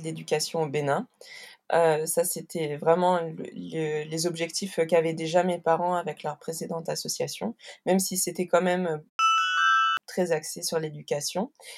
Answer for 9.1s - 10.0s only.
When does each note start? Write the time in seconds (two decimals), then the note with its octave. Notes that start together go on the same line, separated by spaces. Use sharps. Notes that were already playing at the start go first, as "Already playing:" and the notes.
9.19 E6 E7
9.38 F#6 F#7
9.57 D6 G6